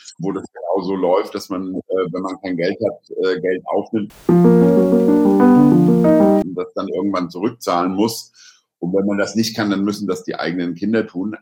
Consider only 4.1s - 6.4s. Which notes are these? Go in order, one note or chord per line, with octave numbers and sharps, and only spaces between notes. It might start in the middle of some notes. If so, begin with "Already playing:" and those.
F3
A#3
C#4
F#3
A#3
D4
G3
B3
D3
F3
A#3
D#4
G3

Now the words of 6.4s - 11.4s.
und das dann irgendwann zurückzahlen muss. Und wenn man das nicht kann, dann müssen das die eigenen Kinder tun.